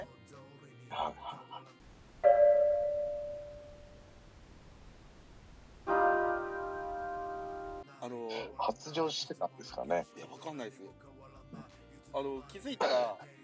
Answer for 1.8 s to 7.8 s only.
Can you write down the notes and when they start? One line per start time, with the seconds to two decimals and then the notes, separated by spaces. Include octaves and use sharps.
2.24 C#5 D5 F5
5.87 G3 D#4 F4 G4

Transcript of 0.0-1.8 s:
はいは